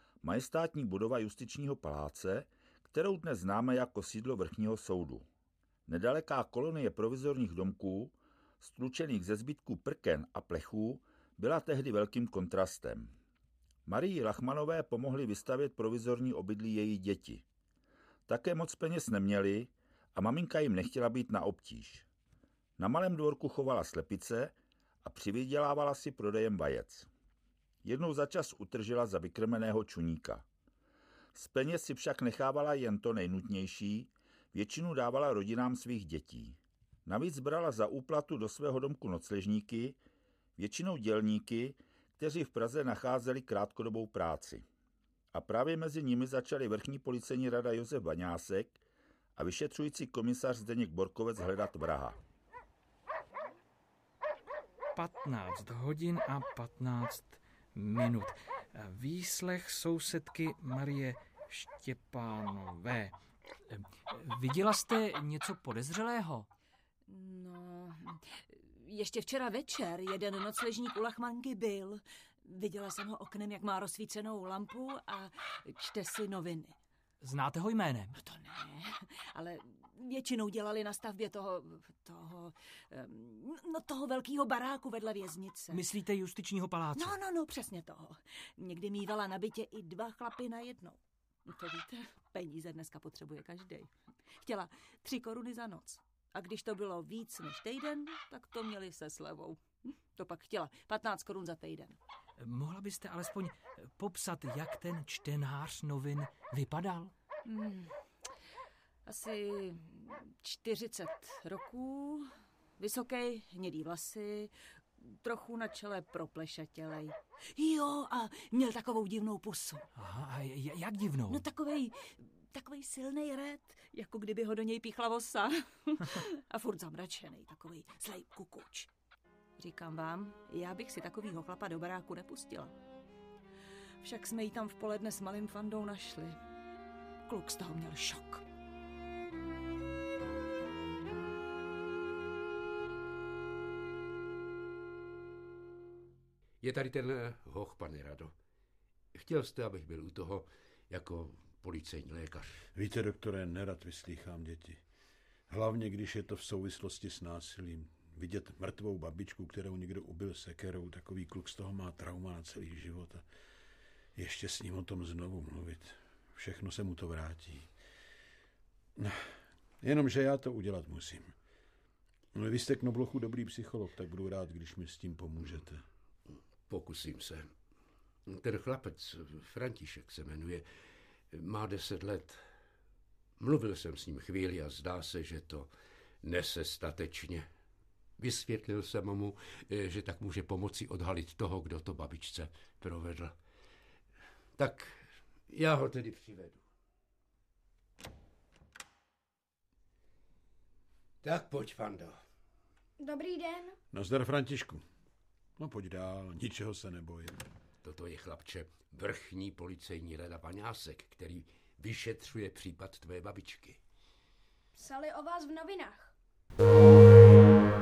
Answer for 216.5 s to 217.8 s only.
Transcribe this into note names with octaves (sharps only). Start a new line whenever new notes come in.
G#2 A#4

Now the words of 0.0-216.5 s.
majestátní budova justičního paláce, kterou dnes známe jako sídlo vrchního soudu. Nedaleká kolonie provizorních domků, stlučených ze zbytků prken a plechů, byla tehdy velkým kontrastem. Marii Lachmanové pomohli vystavět provizorní obydlí její děti. Také moc peněz neměli a maminka jim nechtěla být na obtíž. Na malém dvorku chovala slepice a přivydělávala si prodejem vajec. Jednou za čas utržila za vykrmeného čuníka. Z peněz si však nechávala jen to nejnutnější, většinu dávala rodinám svých dětí. Navíc brala za úplatu do svého domku nocležníky, většinou dělníky, kteří v Praze nacházeli krátkodobou práci. A právě mezi nimi začali vrchní policejní rada Josef Baňásek a vyšetřující komisař Zdeněk Borkovec hledat vraha. 15 hodin a 15 minut. Výslech sousedky Marie Štěpánové. Viděla jste něco podezřelého? No, ještě včera večer jeden nocležník u Lachmanky byl. Viděla jsem ho oknem, jak má rozsvícenou lampu a čte si noviny. Znáte ho jménem? No to ne, ale většinou dělali na stavbě toho, toho, no toho velkého baráku vedle věznice. Myslíte justičního paláce? No, no, no, přesně toho. Někdy mývala na bytě i dva chlapy na jednou. To víte, peníze dneska potřebuje každý. Chtěla tři koruny za noc. A když to bylo víc než týden, tak to měli se slevou. To pak chtěla 15 korun za týden. Mohla byste alespoň popsat, jak ten čtenář novin vypadal? Hmm, asi 40 roků, vysoký, hnědý vlasy, trochu na čele proplešatělej. Jo, a měl takovou divnou pusu. Aha, a jak divnou? No takovej, takový silný red, jako kdyby ho do něj píchla vosa. a furt zamračený, takový zlej kukuč. Říkám vám, já bych si takovýho chlapa do baráku nepustila. Však jsme ji tam v poledne s malým fandou našli. Kluk z toho měl šok. Je tady ten eh, hoch, pane Rado. Chtěl jste, abych byl u toho jako policejní lékař. Víte, doktore, nerad vyslýchám děti. Hlavně, když je to v souvislosti s násilím. Vidět mrtvou babičku, kterou někdo ubil sekerou, takový kluk z toho má trauma na celý život a ještě s ním o tom znovu mluvit. Všechno se mu to vrátí. No, jenomže já to udělat musím. No, vy jste k Noblochu dobrý psycholog, tak budu rád, když mi s tím pomůžete. Pokusím se. Ten chlapec, František se jmenuje, má deset let. Mluvil jsem s ním chvíli a zdá se, že to nese statečně. Vysvětlil jsem mu, že tak může pomoci odhalit toho, kdo to babičce provedl. Tak já ho tedy přivedu. Tak pojď, Fando. Dobrý den. Nazdar, Františku. No pojď dál, ničeho se neboj. Toto je chlapče vrchní policejní rada Paňásek, který vyšetřuje případ tvé babičky. Psali o vás v novinách.